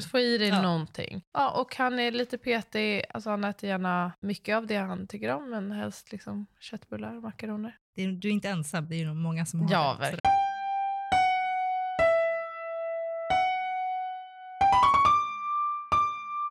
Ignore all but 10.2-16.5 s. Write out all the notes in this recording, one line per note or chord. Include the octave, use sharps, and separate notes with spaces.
G5
F#5
E5
F#5
G5
B5
C#6
C#6
D6
D6